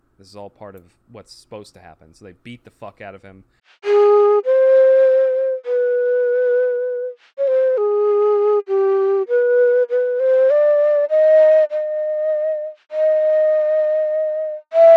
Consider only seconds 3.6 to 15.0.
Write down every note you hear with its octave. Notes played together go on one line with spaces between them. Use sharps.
G#4
C5
B4
C#5
C5
G#4
G4
B4
B4
C5
D5
D#5
D#5
D#5
E5